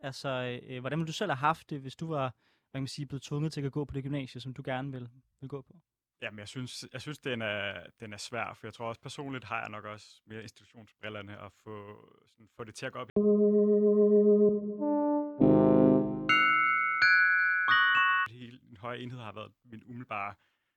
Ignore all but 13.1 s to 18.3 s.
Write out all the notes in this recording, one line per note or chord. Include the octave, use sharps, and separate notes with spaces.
G#3
D4
G#1 C3
E6 F#6 C7 C#7 F7
F#6 G#6 D7
C#6 D#6 F#6 A#6 F#7
C#6 E7